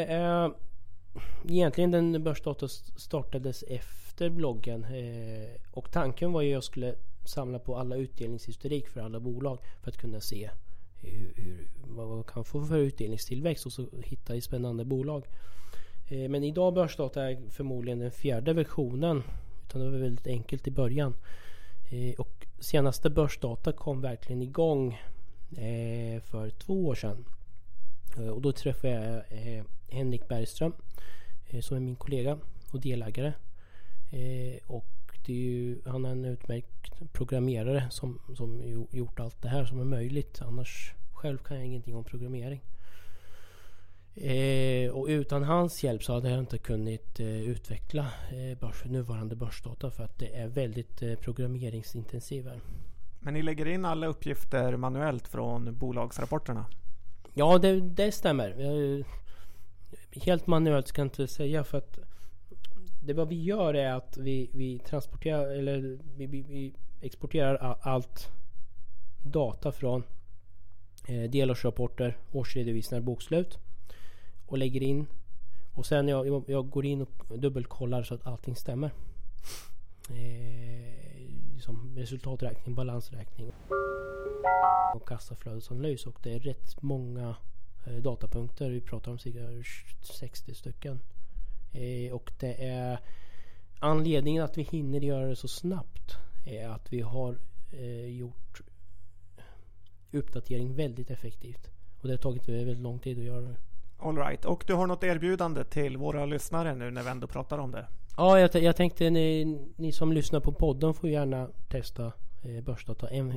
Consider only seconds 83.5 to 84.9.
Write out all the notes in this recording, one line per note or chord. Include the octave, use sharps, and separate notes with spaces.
G4 C#5 D6 F6
G#4
C#5 F#5 G#5 A#5 F6 B6
F#5 G5 A#5 C#6 D#6 E6